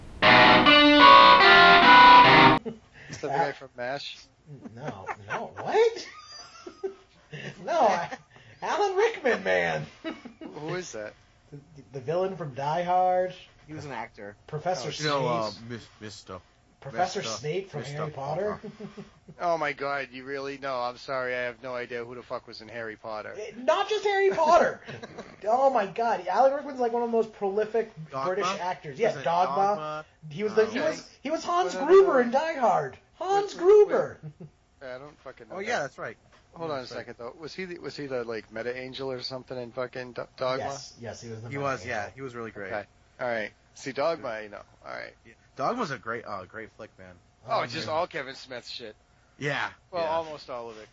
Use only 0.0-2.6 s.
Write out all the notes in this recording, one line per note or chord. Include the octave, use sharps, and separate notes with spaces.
G#2 B2
D4
B4 C#5
F4 G4
C4 B4
C3 D#3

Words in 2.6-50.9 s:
Is that the guy from Mash? no, no, what? no, I, Alan Rickman, man. Who is that? the, the villain from Die Hard, He was an actor. Professor Oh, You Snape, know, uh, Mister. Professor Mr. Snape from Mr. Harry Potter. Oh my God! You really? No, I'm sorry. I have no idea who the fuck was in Harry Potter. Eh, not just Harry Potter. oh my God, Alan Rickman's like one of the most prolific Dogma? British actors. Yes, Was it Dogma. He was the he was he was Hans Gruber in Die Hard. Hans Wait, wait, Gruber. I don't fucking oh, know. Oh that. yeah, that's right. Hold on a right. second though. Was he the, was he the like meta angel or something in fucking Do- Dogma? Yes, yes, he was the. He main was, angel. yeah, he was really great. Okay. All right. See Dogma, I know. All right. Dogma's a great, uh, great flick, man. Oh, it's just man. all Kevin Smith shit. Yeah. Well, yeah. almost all of it.